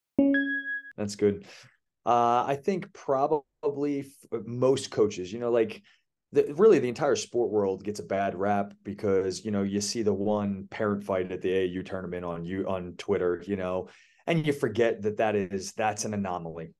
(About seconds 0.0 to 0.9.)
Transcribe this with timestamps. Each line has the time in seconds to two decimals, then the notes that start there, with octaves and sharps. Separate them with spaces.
0.19 C#4
0.34 G#6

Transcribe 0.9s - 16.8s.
That's good. Uh, I think probably most coaches, you know, like the, really the entire sport world gets a bad rap because you know you see the one parent fight at the AAU tournament on you on Twitter, you know, and you forget that that is that's an anomaly.